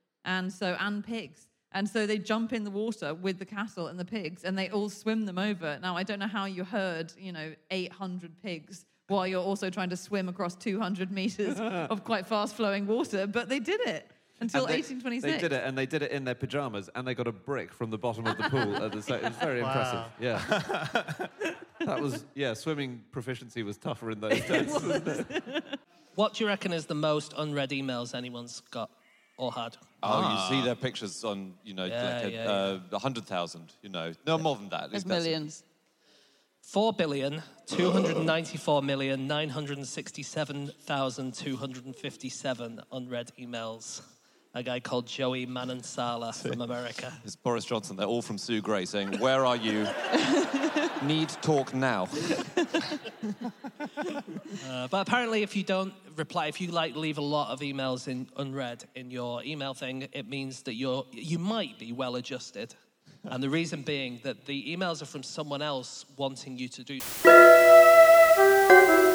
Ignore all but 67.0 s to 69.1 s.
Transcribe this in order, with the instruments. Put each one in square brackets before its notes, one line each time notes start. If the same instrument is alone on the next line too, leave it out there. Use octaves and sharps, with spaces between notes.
[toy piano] F4 B4 D#5 [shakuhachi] E5
[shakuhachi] G4
[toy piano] F#4 C#5 F#5
[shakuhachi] E4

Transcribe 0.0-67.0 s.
and so and pigs. And so they jump in the water with the cattle and the pigs and they all swim them over. Now, I don't know how you herd, you know, 800 pigs while you're also trying to swim across 200 meters of quite fast flowing water, but they did it until And they- 1826. They did it, and they did it in their pajamas, and they got a brick from the bottom of the pool. At the, it was very impressive. Yeah, that was yeah. Swimming proficiency was tougher in those days. What do you reckon is the most unread emails anyone's got or had? Oh, you see their pictures on, you know, Yeah, like a, yeah, uh, 100,000, you know. No, more than that. there's That's- millions. Four billion two hundred ninety-four million nine hundred sixty-seven thousand two hundred fifty-seven unread emails. A guy called Joey Manansala from America. It's Boris Johnson. They're all from Sue Gray saying, Where are you? Need talk now. Uh, but apparently, if you don't reply, if you like leave a lot of emails in unread in your email thing, it means that you're you might be well adjusted. And the reason being that the emails are from someone else wanting you to do